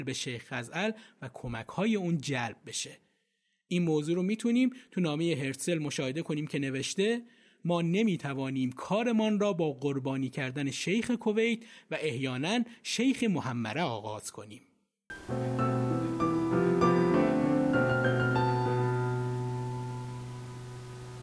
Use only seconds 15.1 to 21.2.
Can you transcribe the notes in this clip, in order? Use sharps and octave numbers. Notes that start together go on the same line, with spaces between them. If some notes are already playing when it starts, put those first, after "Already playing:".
Already playing: G6
B2 A3 C4
B2 A3 C4 E6
E3 B3
E3 B3 D6
C3 F3 B3
C3 F3 B3 D6
D3 A3 C4
D3 A3 C4
B2 A3 C4 F6
F6
B2 A3 C4 G6
F6
B2 B3 A5
B2 B3